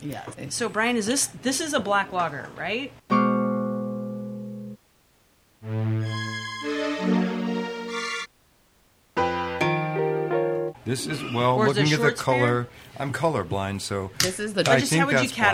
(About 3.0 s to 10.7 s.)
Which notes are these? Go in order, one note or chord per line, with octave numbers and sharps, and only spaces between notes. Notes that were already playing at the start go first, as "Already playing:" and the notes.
B2 G#3 C5 C#6 D6 F6
A2
C6 G#6
D4 A4 D#5
F#3 A#3
A#4
C#6 D6 F6 A6 B6 C7
F2 B4 G5
D#3 F3 D7
G4 A#4
F4 A#4 C#5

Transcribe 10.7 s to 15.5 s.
This is well, Or is it looking at the short spear? color. I'm colorblind, so This is the I Or just think how would you that's black.